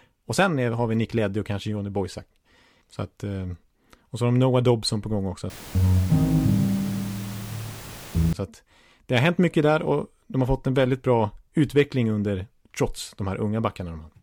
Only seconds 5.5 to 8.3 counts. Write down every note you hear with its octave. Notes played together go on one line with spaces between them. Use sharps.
F#2
A1 D#3 E3 C4
A2 D3 G3
A1 E2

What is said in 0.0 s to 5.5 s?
Och sen är, har vi Nick Leddy och kanske Johnny Boychuk. Så att, eh, och så har de Noah Dobson på gång också.